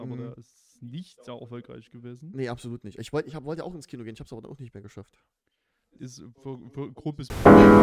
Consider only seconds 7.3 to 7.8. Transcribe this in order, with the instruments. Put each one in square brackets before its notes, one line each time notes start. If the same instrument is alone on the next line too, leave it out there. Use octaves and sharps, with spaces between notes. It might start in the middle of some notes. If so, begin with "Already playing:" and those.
[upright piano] A1 G2 E3 G#3 B3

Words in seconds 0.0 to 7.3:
aber Mhm. der ist nicht sehr erfolgreich gewesen. Nee, absolut nicht. Ich, wollt, ich hab, wollte auch ins Kino gehen, ich habe es aber dann auch nicht mehr geschafft. Ist ein grobes